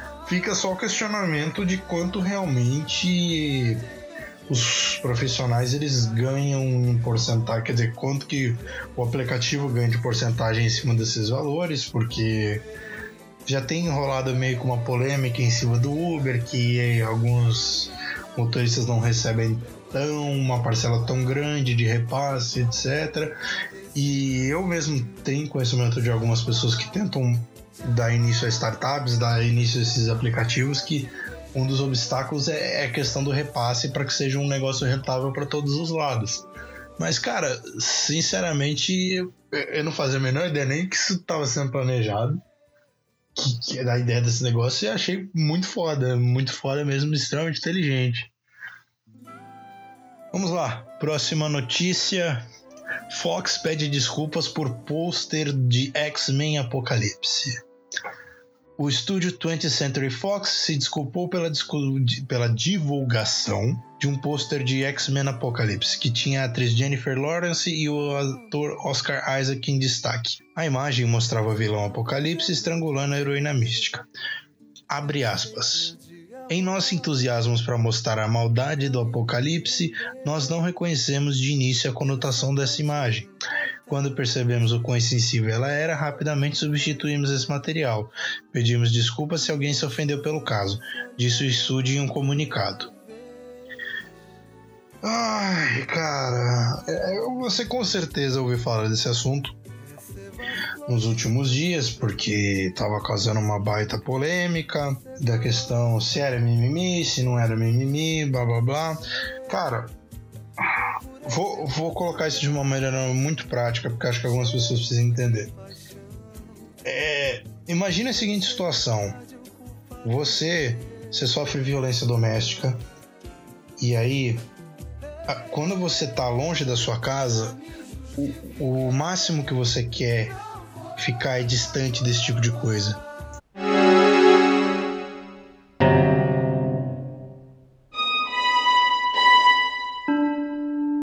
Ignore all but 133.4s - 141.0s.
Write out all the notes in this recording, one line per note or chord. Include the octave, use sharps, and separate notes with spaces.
G3 C#4 F#4 G#4 E6
G1 C3 F#3 A#5
D#6
B5
B5
D4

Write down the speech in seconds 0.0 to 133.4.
fica só o questionamento de quanto realmente os profissionais eles ganham em porcentagem, quer dizer, quanto que o aplicativo ganha de porcentagem em cima desses valores, porque já tem enrolado meio com uma polêmica em cima do Uber, que alguns motoristas não recebem tão uma parcela tão grande de repasse, etc. E eu mesmo tenho conhecimento de algumas pessoas que tentam dar início a startups, dar início a esses aplicativos que um dos obstáculos é, é a questão do repasse para que seja um negócio rentável para todos os lados. Mas, cara, sinceramente, eu não fazia a menor ideia nem que isso estava sendo planejado. Que, que da ideia desse negócio e achei muito foda, muito foda mesmo, extremamente inteligente. Vamos lá, próxima notícia. Fox pede desculpas por pôster de X-Men Apocalipse. O estúdio 20th Century Fox se desculpou pela, pela divulgação de um pôster de X-Men Apocalipse, que tinha a atriz Jennifer Lawrence e o ator Oscar Isaac em destaque. A imagem mostrava o vilão Apocalipse estrangulando a heroína mística. Abre aspas. Em nosso entusiasmo para mostrar a maldade do Apocalipse, nós não reconhecemos de início a conotação dessa imagem. Quando percebemos o quão sensível ela era, rapidamente substituímos esse material. Pedimos desculpas se alguém se ofendeu pelo caso, disse o estúdio em um comunicado. Ai, cara, é, você com certeza ouviu falar desse assunto nos últimos dias, porque estava causando uma baita polêmica da questão se era mimimi, se não era mimimi, blá blá blá. Cara, vou, vou colocar isso de uma maneira muito prática, porque acho que algumas pessoas precisam entender. É, imagine a seguinte situação: você, você sofre violência doméstica, e aí, quando você está longe da sua casa, o, o máximo que você quer ficar distante desse tipo de coisa.